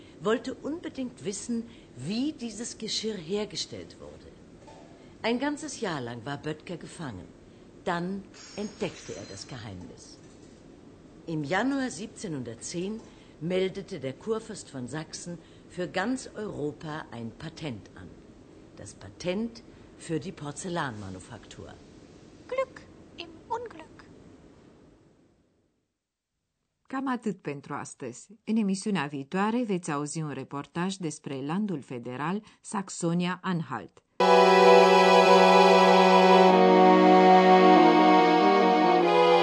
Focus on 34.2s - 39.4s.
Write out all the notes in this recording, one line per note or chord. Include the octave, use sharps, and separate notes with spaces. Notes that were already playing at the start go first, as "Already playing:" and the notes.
Already playing: F#3 G4 B4 E5 G#5
F#3
F#3 A#3 D#4 F#4
F3
F#3
F3
G3
F#3
F#3
F3
F4 G#4 B4 D5 G5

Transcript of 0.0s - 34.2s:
wollte unbedingt wissen, wie dieses Geschirr hergestellt wurde. Ein ganzes Jahr lang war Böttger gefangen. Dann entdeckte er das Geheimnis. Im Januar 1710 meldete der Kurfürst von Sachsen für ganz Europa ein Patent an. Das Patent für die Porzellanmanufaktur. Glück im Unglück. Cam atât pentru astăzi. În emisiunea viitoare veți auzi un reportaj despre landul federal Saxonia-Anhalt.